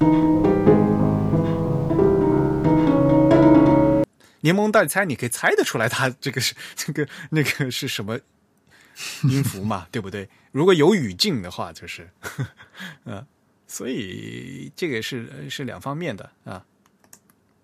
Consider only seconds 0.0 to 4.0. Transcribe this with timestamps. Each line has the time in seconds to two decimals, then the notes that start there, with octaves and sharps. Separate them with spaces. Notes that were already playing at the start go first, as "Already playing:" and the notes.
0.01 E3 D#4
0.22 D#4
0.33 G#2
0.44 G3 G4
0.66 G#1 G#3 G#4
0.99 G#1
1.33 E3
1.65 C#3
1.90 E4
1.98 C#2 G3 G4
2.21 D#4
2.32 C#2
2.64 E3 D#4
2.87 C#4
2.97 C#3
3.09 D#4
3.31 C#2 E4
3.42 D#4
3.54 C#4
3.64 C#2 D#4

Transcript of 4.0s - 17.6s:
连蒙带猜，你可以猜得出来，它这个是这个那个是什么。音符嘛，对不对？如果有语境的话，就是，嗯，所以这个是是两方面的啊。